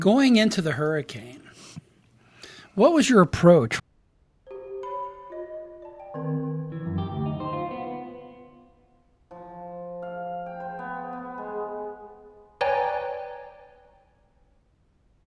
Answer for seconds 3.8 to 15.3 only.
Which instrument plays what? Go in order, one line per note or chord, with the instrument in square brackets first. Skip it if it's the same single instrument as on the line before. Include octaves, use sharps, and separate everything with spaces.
[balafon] G4 C5
C#5 B5
F4 D#5
D5 A5
G5
D#3 C4 A#4
[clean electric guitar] E3
F#2
G4
D2
D#4
C5
F4
B3
[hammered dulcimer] F3
F5
G5
C5
B3
B3
G#3
[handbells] B4 C#5 D5 G5 G#5 A#5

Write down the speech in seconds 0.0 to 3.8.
Going into the hurricane, what was your approach?